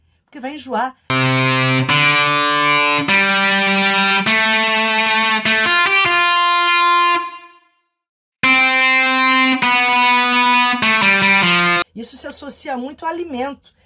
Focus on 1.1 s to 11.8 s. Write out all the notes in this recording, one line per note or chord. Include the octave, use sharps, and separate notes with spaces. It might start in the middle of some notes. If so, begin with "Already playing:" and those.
Already playing: C3
D3
G3
A3
A3
F4
G4
F4
C4
B3
A3
G3
G3
F3